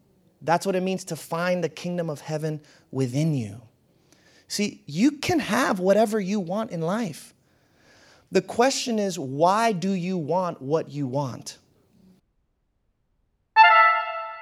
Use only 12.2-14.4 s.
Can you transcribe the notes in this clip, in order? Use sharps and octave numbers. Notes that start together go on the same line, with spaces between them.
A5
F5
E5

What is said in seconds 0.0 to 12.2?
That's what it means to find the kingdom of heaven within you. See, you can have whatever you want in life. The question is, why do you want what you want?